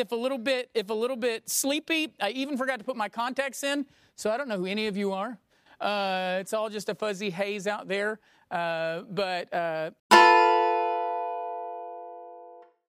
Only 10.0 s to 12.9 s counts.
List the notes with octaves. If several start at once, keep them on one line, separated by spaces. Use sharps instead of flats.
F4 A4 B4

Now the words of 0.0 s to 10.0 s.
if a little bit, if a little bit sleepy. I even forgot to put my contacts in, so I don't know who any of you are. Uh, it's all just a fuzzy haze out there. Uh, but uh,